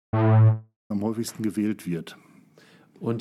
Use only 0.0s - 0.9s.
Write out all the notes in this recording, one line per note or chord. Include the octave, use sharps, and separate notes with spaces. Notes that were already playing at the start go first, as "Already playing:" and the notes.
A2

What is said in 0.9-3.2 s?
am häufigsten gewählt wird. Und